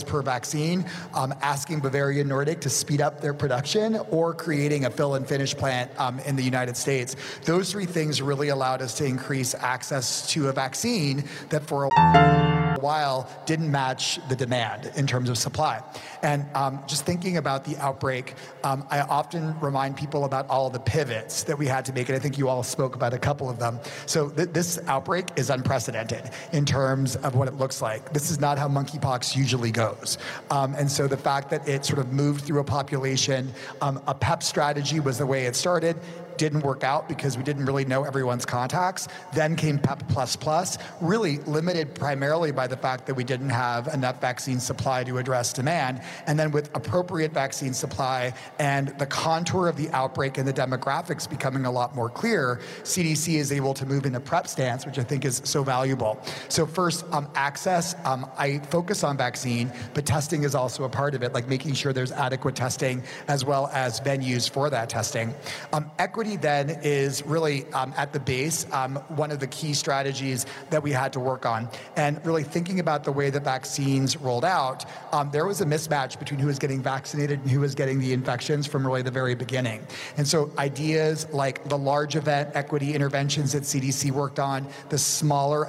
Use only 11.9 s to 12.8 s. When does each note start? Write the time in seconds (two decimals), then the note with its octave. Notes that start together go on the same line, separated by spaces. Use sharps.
11.91 A#5
11.96 E2 A5
12.14 D3 F5